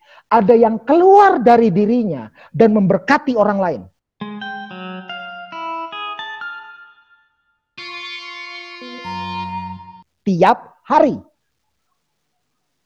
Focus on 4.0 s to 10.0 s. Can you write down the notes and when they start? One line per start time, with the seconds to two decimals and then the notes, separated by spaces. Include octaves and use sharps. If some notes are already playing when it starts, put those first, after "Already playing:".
4.21 G#3
4.41 G5
4.71 F#3
5.09 F5
5.52 E4
5.92 G#4
6.19 A5
6.41 F6
7.78 F4 C#6
8.81 B3
9.05 F#2 A#5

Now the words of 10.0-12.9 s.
Tiap hari.